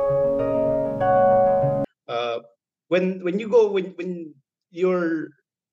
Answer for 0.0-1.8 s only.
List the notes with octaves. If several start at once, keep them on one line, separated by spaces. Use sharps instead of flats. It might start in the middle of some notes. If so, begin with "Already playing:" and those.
Already playing: G#4 C#5
C#3
A#3
A#2 A#4 D#5
A#3
A#2
G#3
A#2 C#5 F#5
A#3
A#2
G#3
C#3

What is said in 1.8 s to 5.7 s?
Uh, when when you go when when you're